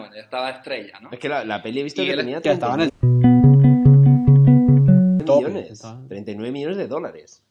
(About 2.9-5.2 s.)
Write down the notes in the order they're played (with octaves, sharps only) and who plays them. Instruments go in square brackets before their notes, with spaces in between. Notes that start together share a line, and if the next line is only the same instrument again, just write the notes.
[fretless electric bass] B2
B3
C#3
B3
C#3
B3
C#3
B3
C#3
F#3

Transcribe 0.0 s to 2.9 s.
Bueno, ya estaba estrella, ¿no? Es que la, la peli he visto Y que él- tenía que estaba en el